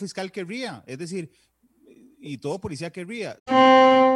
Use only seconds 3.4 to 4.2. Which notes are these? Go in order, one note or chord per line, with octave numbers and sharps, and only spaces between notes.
C4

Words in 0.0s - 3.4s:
fiscal querría, es decir, y todo policía querría,